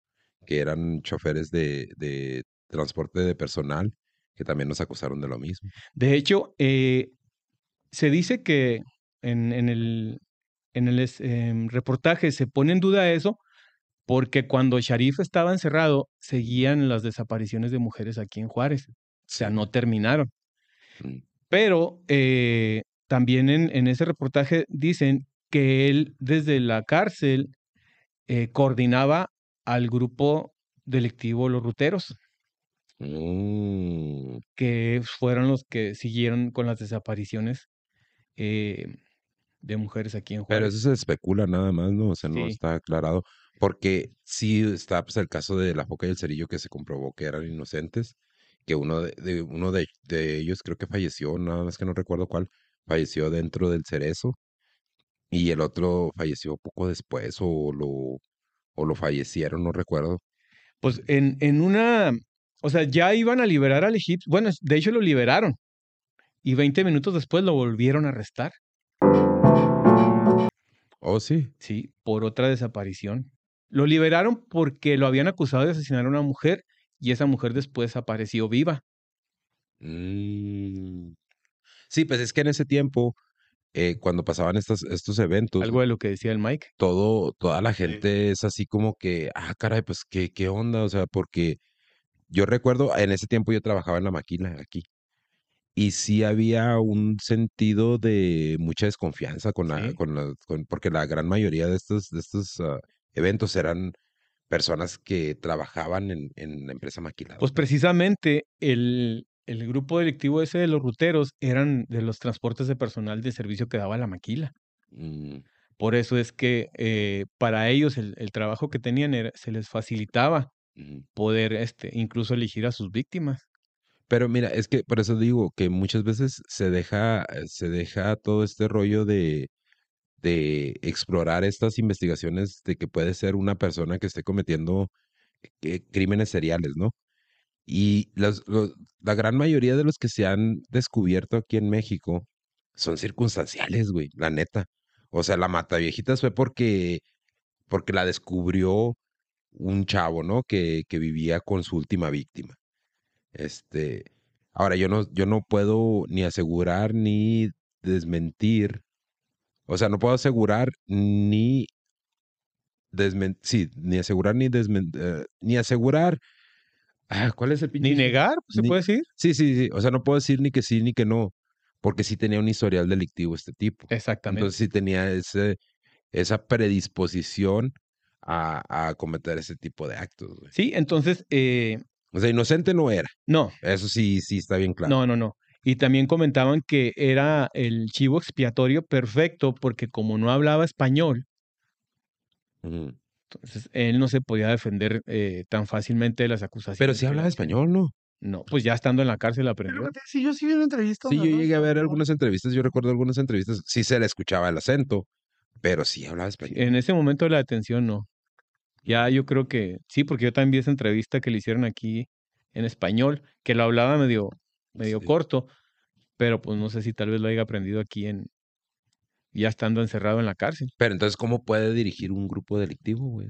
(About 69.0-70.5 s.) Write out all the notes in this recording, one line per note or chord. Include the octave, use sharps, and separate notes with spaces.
F2 D3 G3 B3
D2 C3 E3 A3
A#2 F#3 A3
B2 F#3 A3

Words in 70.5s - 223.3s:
Oh, sí. Sí, por otra desaparición. Lo liberaron porque lo habían acusado de asesinar a una mujer y esa mujer después apareció viva. Mm. Sí, pues es que en ese tiempo, eh, cuando pasaban estos, estos eventos. Algo de lo que decía el Mike. Todo, toda la gente es así como que, ah, caray, pues qué, qué onda, o sea, porque yo recuerdo, en ese tiempo yo trabajaba en la maquila aquí. Y sí había un sentido de mucha desconfianza con la, con la, porque la gran mayoría de estos, de estos ah, eventos eran personas que trabajaban en, en la empresa maquilada. Pues precisamente el, el grupo delictivo ese de los ruteros eran de los transportes de personal de servicio que daba la maquila. Mm. Por eso es que eh, para ellos el, trabajo que tenían era, se les facilitaba poder este, incluso elegir a sus víctimas. Pero mira, es que por eso digo que muchas veces se deja, se deja todo este rollo de, de explorar estas investigaciones de que puede ser una persona que esté cometiendo eh, crímenes seriales, ¿no? Y la gran mayoría de los que se han descubierto aquí en México son circunstanciales, güey, la neta. O sea, la mata viejitas fue porque, porque la descubrió un chavo, ¿no? Que, que vivía con su última víctima. Este, ahora yo no, yo no puedo ni asegurar ni desmentir. O sea, no puedo asegurar ni desmentir, sí, ni asegurar ni desmentir, eh, ni asegurar Ah, ¿cuál es el pinche? Ni negar, ¿se puede decir? Sí, sí, sí. O sea, no puedo decir ni que sí ni que no, porque sí tenía un historial delictivo este tipo. Exactamente. Entonces sí tenía ese, esa predisposición a, a cometer ese tipo de actos. Sí, entonces... Eh, o sea, inocente no era. No. Eso sí, sí está bien claro. No, no, no. Y también comentaban que era el chivo expiatorio perfecto porque como no hablaba español, entonces, él no se podía defender eh, tan fácilmente de las acusaciones. Pero sí hablaba español, ¿no? No, pues ya estando en la cárcel aprendió. Pero sí, yo sí vi una entrevista. Sí, yo llegué a ver algunas entrevistas, yo recuerdo algunas entrevistas, sí se le escuchaba el acento, pero sí hablaba español. En ese momento de la detención, no. Ya yo creo que sí, porque yo también vi esa entrevista que le hicieron aquí en español, que lo hablaba medio, medio corto, pero pues no sé si tal vez lo haya aprendido aquí en, ya estando encerrado en la cárcel. Pero entonces, ¿cómo puede dirigir un grupo delictivo, güey?